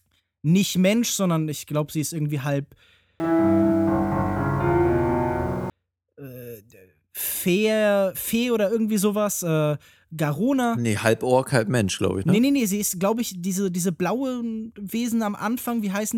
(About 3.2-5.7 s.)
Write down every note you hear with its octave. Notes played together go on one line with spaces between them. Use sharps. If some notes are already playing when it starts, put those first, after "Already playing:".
Already playing: E3 E4
G2
G2
G1
G1
C#3
E2 F4
B2
B2
F#1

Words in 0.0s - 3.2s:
nicht Mensch, sondern ich glaube, sie ist irgendwie halb